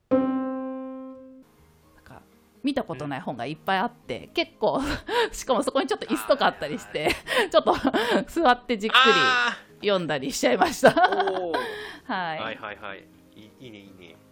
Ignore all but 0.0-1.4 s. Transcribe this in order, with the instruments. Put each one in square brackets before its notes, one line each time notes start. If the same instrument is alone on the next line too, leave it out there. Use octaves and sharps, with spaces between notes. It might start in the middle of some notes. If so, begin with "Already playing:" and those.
[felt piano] C4